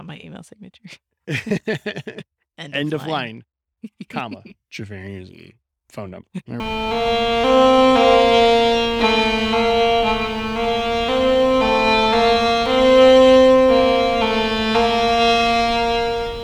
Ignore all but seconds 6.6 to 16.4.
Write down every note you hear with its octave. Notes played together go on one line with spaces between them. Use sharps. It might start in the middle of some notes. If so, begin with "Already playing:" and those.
Already playing: A3
A#3
C4
A#3
A3
A#3
A3
A#3
C4
A3
A#3
C4
A#3
A3
A#3